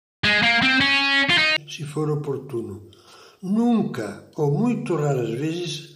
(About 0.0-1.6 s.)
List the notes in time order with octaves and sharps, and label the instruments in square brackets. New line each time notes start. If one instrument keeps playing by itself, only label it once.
[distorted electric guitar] G#3
A#3
C4
C#4
F4
D#4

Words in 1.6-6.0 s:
se for oportuno. Nunca, ou muito raras vezes,